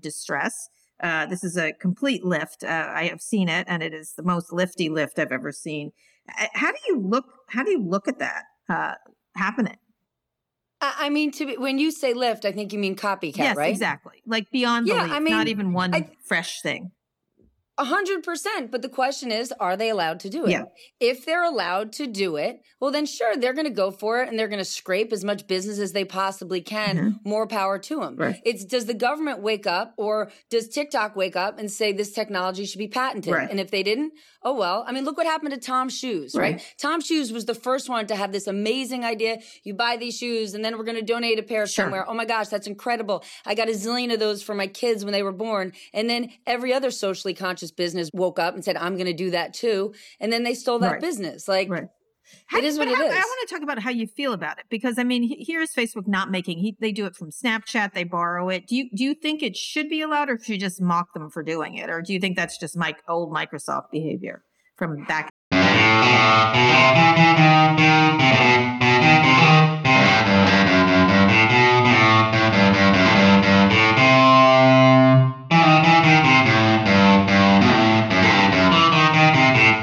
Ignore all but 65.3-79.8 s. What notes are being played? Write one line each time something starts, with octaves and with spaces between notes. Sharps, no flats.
F#2
G2
A2
B2
A2
B2
D#3
C3
E3
E3
D#3
D#3
C3
A2
B2
B2
D#3
C3
E3
D#3
C3
G2
A2
G2
F#2
G2
F#2
F#2
G2
A2
B2
B2
A2
A2
G2
G2
F#2
A2
G2
G2
A2
C3
E3
D#3
E3
D#3
C3
A2
G2
G2
B2
A2
F#2
A2
G2
F#2
E3
D#3
D#3
C3
A2